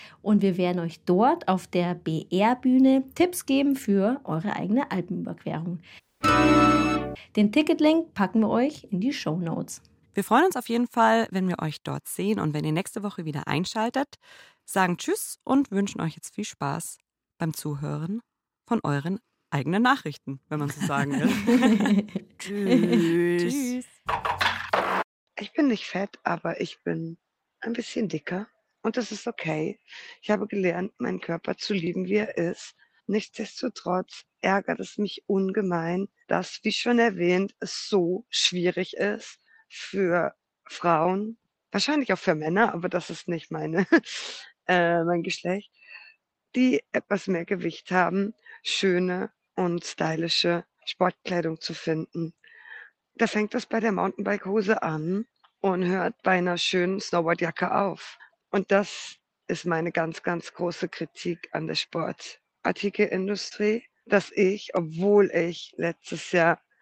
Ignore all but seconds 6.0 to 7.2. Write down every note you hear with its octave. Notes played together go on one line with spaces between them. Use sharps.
B1 A3 D4 D#4 F#4 B4 E6